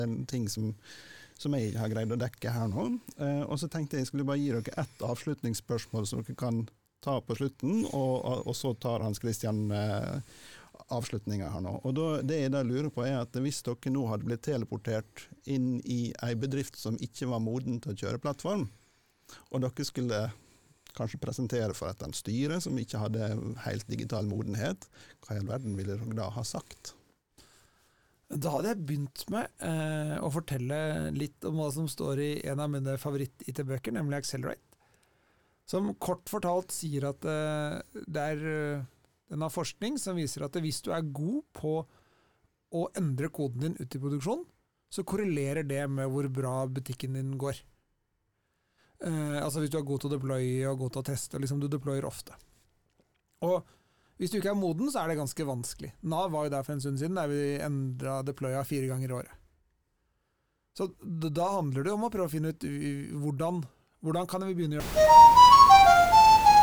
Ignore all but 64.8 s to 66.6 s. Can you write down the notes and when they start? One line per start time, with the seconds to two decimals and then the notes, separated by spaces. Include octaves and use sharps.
64.96 D#5
65.08 A#5
65.35 B5
65.51 C#6
65.69 G5
65.85 F5
66.12 A5
66.45 G#5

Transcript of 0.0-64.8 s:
en ting som som jeg har greid å dekke her nå. Uh, og så tenkte jeg jeg skulle bare gi dere ett avslutningsspørsmål som dere kan ta på slutten, og, og så tar Hans Christian eh, avslutninga her nå. Og da, Det jeg da lurer på er at Hvis dere nå hadde blitt teleportert inn i ei bedrift som ikke var moden til å kjøre plattform, og dere skulle kanskje presentere for et styre som ikke hadde helt digital modenhet, hva i all verden ville dere da ha sagt? Da hadde jeg begynt med eh, å fortelle litt om hva som står i en av mine favoritt-IT-bøker, nemlig Accelerate. Som kort fortalt sier at eh, det er eh, Den har forskning som viser at hvis du er god på å endre koden din ut i produksjon, så korrelerer det med hvor bra butikken din går. Eh, altså Hvis du er god til å deploye og god til å teste, liksom du deployer ofte. Og hvis du ikke er moden, så er det ganske vanskelig. Nav var jo der for en stund siden, der vi endra deploya fire ganger i året. Så da handler det om å prøve å finne ut hvordan, hvordan kan vi begynne å